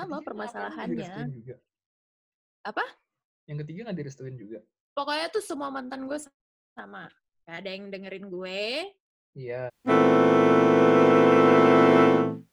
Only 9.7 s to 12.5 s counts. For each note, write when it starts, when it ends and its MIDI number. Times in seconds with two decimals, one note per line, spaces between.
9.87 12.37 46
9.87 12.37 52
9.87 12.37 57
9.87 12.37 59
9.87 12.37 60